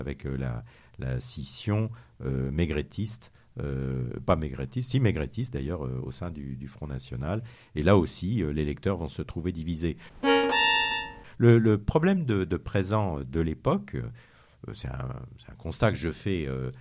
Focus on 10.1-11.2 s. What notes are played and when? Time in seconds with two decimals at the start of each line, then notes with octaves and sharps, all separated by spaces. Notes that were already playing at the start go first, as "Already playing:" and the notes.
10.23 C#4 A#4
10.51 A5 A#5